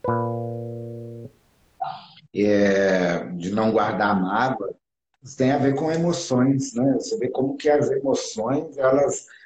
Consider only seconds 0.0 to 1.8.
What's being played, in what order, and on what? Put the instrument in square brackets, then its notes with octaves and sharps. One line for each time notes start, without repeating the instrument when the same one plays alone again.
[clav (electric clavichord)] A#2 B4